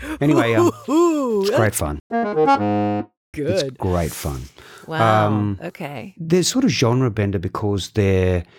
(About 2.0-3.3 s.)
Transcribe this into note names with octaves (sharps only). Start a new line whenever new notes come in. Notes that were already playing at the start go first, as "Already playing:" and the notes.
A#3
G#3
D#3
C#4
G#2